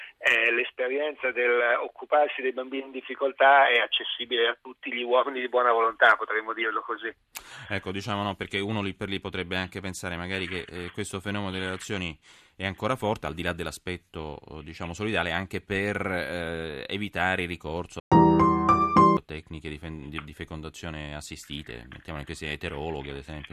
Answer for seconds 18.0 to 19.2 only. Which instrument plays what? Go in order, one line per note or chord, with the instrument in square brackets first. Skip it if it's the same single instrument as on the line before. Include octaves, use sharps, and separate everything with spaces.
[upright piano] E2 E3 G3 A#5
C6
D6
E3 G3 C6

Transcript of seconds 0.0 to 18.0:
eh, l'esperienza dell'occuparsi dei bambini in difficoltà è accessibile a tutti gli uomini di buona volontà, potremmo dirlo così. Ecco, diciamo no, perché uno lì per lì potrebbe anche pensare magari che eh, questo fenomeno delle relazioni è ancora forte, al di là dell'aspetto diciamo, solidale, anche per eh, evitare il ricorso